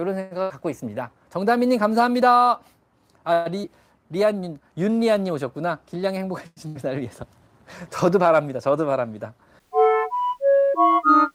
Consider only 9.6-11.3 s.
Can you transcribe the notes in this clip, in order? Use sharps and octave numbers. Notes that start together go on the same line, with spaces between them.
A4 F#5 C6
B5
C#5
E4 F5 B5 C#6
D4 D#4 D#6 F6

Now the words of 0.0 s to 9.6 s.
이런 생각을 갖고 있습니다. 정다민님 감사합니다. 아, 리, 리안, 윤리안님 오셨구나. 길냥이 행복하신 날 위해서. 저도 바랍니다. 저도 바랍니다.